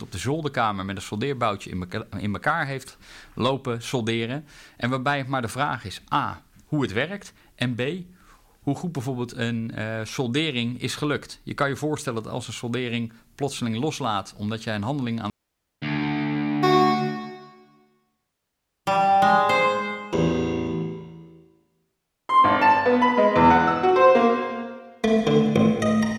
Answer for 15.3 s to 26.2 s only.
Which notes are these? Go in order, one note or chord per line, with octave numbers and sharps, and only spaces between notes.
D2
F#4
G3
G#3
C5
A1 E2
C6
G#1
A5
B3
B5
G#3
E2
F#5
E6
F#4
C5
A#3
A3
D3
A1
D#5
A#5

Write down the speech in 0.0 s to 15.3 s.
op de zolderkamer met een soldeerboutje in, in elkaar heeft lopen solderen. En waarbij het maar de vraag is: A. hoe het werkt en B hoe goed bijvoorbeeld een uh, soldering is gelukt. Je kan je voorstellen dat als een soldering plotseling loslaat omdat jij een handeling aan